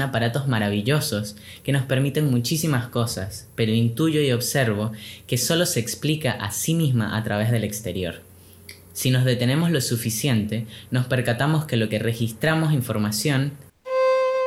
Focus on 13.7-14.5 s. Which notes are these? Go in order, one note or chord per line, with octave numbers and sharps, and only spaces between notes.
C5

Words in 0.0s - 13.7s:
aparatos maravillosos que nos permiten muchísimas cosas, pero intuyo y observo que solo se explica a sí misma a través del exterior. Si nos detenemos lo suficiente, nos percatamos que lo que registramos información